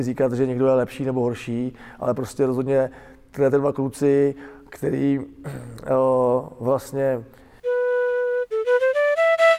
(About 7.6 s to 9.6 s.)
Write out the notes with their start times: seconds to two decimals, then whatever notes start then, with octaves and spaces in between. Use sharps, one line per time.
7.64 B4
8.51 A4
8.66 B4
8.80 C5
8.94 D5
9.17 E5
9.38 E5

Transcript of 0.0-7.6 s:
říkat, že někdo je lepší nebo horší, ale prostě rozhodně tyhle ty dva kluci, který o, vlastně